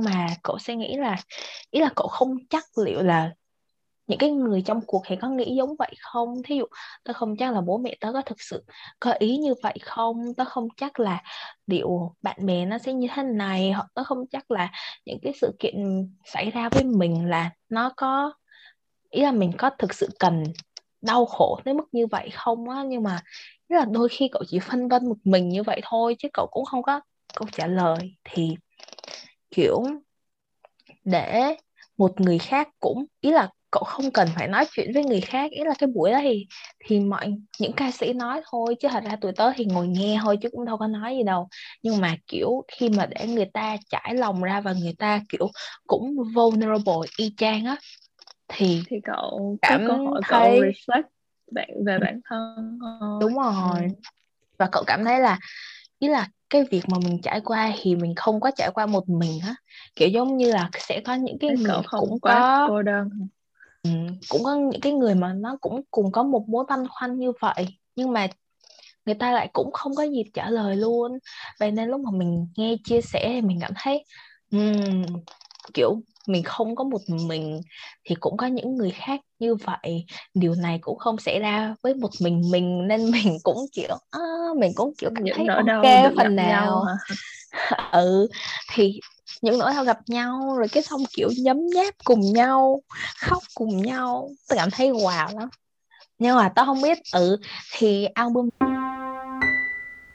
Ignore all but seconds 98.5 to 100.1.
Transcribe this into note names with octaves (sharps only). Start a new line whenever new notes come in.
C4
B6